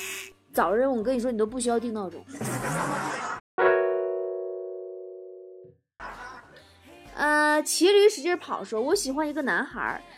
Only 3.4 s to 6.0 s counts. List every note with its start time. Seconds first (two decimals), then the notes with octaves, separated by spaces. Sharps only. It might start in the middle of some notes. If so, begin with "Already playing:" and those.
3.58 F#4 A#4 B4 C#5 E5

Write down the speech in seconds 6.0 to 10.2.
呃，骑驴使劲跑说：“我喜欢一个男孩。”